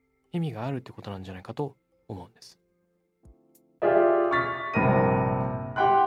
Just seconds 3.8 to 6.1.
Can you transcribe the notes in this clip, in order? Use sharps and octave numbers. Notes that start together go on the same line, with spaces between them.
F4 G4 G#4 D5 E5
C#6 F6 A6 B6
A#1 G2 C3 A#4 A#6 D#7
G4 F#5 G5 C6 F#6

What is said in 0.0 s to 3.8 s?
意味があるってことなんじゃないかと思うんです。